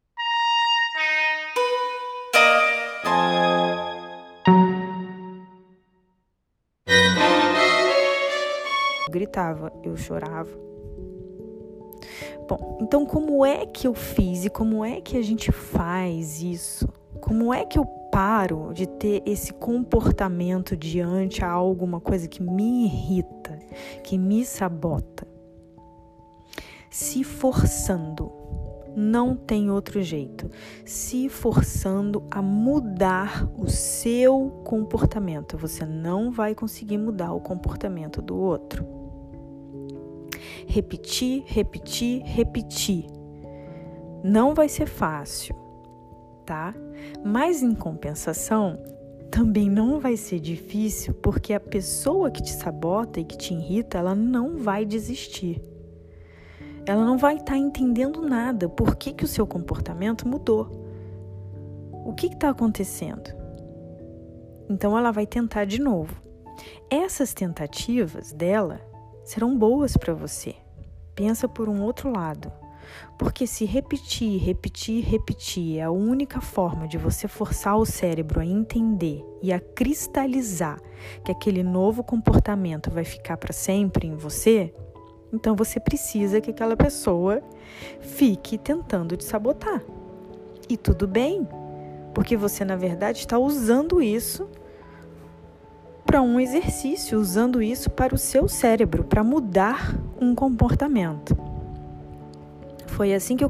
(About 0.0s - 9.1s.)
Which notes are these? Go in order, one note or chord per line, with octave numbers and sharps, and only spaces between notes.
A#5
D#4
B4
A#3 D5 D#5 A#5
F2 C5 D#5 G#5 A5 C6 D#6 G#6
F#3 A#5
F#2 B4 G6 A#6 B6
D4 D#4 F4 C5 D#5 A5
F#4 D#5 E5 C7
C#5
D5
C#6